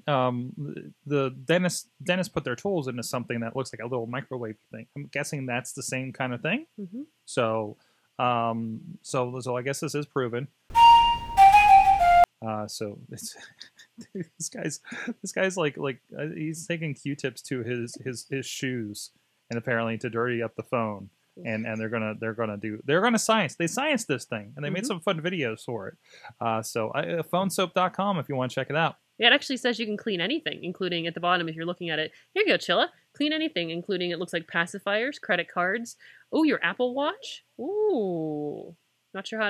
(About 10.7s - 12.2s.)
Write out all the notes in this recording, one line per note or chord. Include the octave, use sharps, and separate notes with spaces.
A#5
G5
G#5
G5
G5
F5